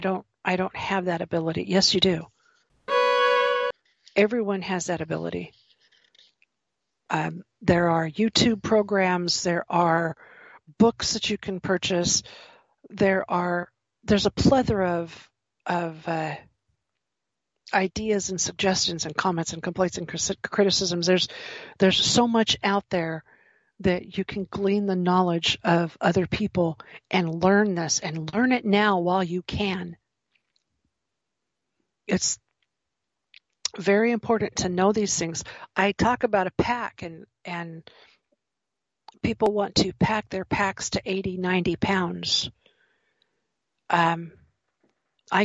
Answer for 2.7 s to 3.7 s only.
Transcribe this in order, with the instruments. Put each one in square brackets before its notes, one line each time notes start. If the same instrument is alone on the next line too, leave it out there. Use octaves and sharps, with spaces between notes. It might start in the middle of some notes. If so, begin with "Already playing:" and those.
[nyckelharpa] B4 [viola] C#5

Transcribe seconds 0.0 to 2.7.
don't I don't have that ability. Yes, you do.